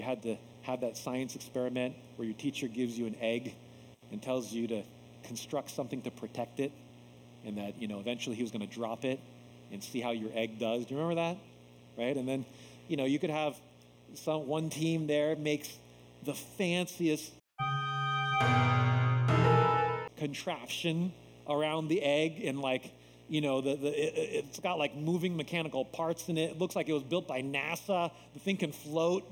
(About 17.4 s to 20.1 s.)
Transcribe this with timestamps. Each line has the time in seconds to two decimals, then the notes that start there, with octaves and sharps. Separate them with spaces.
17.59 C#3 G5 D#6
18.40 G#1 B2 B3
19.28 F1 E3 D#4 A4
19.44 A#4 B4 G#5